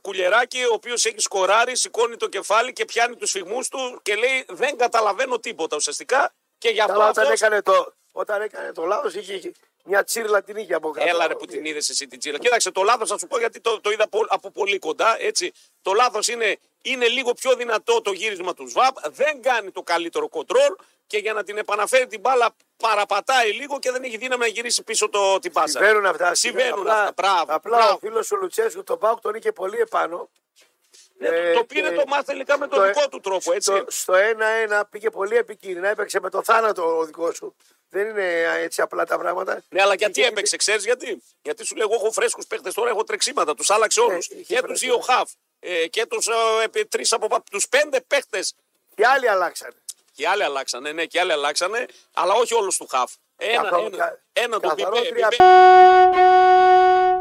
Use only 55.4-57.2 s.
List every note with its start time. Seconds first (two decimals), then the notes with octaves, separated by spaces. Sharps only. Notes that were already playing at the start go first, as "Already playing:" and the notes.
Already playing: F#4
56.14 F#4